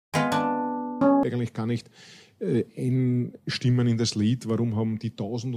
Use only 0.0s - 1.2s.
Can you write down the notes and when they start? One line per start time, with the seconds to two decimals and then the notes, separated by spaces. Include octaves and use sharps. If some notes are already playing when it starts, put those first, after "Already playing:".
0.14 G#3 B3 F4
0.32 D4
1.01 C#4